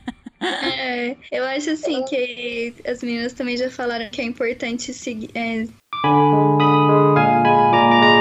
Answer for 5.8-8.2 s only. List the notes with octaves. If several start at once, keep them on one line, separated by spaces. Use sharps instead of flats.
D6
D3 G#5 B5
G#3
D3 B5 D#6
G#3
A#2 F5 G#5
G#3 G#5 B5
A#2 A#5 D6
A#5 D6
G#3 A#5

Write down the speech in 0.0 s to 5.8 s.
É, eu acho assim que as meninas também já falaram que é importante seguir, é,